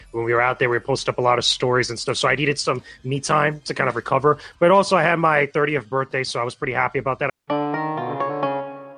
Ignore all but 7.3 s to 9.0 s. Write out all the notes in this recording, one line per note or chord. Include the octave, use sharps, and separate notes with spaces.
D3 D4
D#3 A#4
B2 F4
D3
C#3
C#5
D3
C#3 C#4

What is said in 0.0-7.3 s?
When we were out there, we posted up a lot of stories and stuff. So I needed some me time to kind of recover. But also, I had my 30th birthday, so I was pretty happy about that.